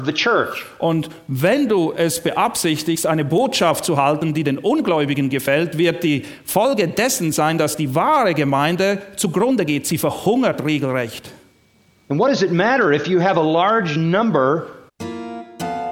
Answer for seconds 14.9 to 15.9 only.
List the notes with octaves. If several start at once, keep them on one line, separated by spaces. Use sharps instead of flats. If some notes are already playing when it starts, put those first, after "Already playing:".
A#3 E4 F4
D2 B3 F5 A5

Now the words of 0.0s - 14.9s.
the church. Und wenn du es beabsichtigst, eine Botschaft zu halten, die den Ungläubigen gefällt, wird die Folge dessen sein, dass die wahre Gemeinde zugrunde geht. Sie verhungert regelrecht. And what does it matter if you have a large number